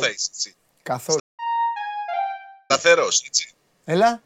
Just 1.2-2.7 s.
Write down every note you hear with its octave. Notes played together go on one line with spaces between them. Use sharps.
A#5
G#5
F5
G5